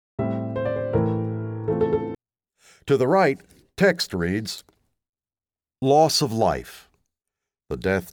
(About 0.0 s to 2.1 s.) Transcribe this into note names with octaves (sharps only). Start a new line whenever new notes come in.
A2 G3 C4 E5
C5
D5
C5
A2 E3 A3 E4 A#4
E3 A3 C4 F4 A4
A4
A4